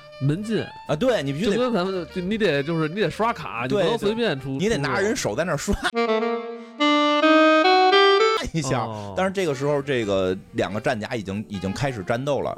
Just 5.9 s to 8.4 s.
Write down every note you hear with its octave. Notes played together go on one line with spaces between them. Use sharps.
A#3
A3
A#3
D4
D#4
F#4
G4
A4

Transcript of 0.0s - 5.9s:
门禁，啊，对你必须就得跟咱们就你得就是你得刷卡，你不能随便出，你得拿着人手在那刷